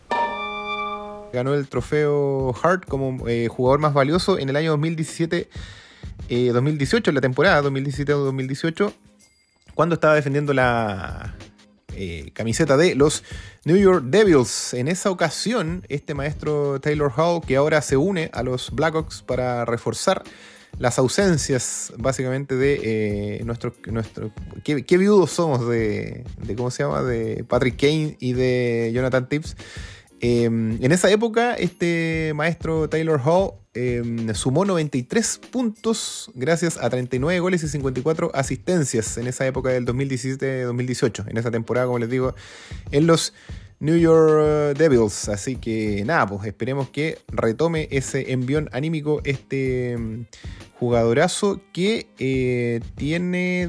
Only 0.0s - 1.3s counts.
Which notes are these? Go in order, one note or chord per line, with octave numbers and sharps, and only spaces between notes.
G#3 D5 A#5 D6